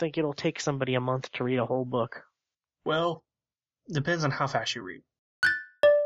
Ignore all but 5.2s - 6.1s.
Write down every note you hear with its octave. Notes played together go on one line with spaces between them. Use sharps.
F#6 G6 A6
D5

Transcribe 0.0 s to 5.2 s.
think it'll take somebody a month to read a whole book. Well, depends on how fast you read.